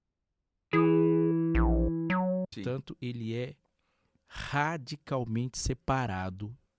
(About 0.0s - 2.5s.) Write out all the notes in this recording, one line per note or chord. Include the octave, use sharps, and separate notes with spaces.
E3 G#4
A#1
F#3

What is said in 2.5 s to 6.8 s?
portanto, ele é radicalmente separado